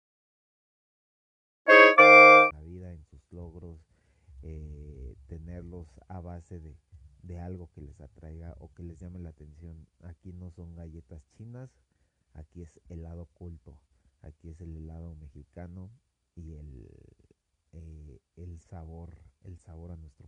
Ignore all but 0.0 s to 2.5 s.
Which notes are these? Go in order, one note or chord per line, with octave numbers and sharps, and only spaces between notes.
D#4 E4 G#4 C5 C#5
D#3 C5 F5 D6